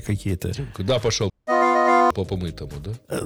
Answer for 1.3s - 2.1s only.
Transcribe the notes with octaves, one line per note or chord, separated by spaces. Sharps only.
B3 F4 D#5
F5
D#5
F5